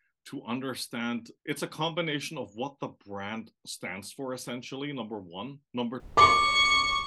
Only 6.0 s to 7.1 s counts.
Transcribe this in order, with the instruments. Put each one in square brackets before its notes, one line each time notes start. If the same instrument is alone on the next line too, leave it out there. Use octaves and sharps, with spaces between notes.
[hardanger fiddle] C#6 [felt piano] D6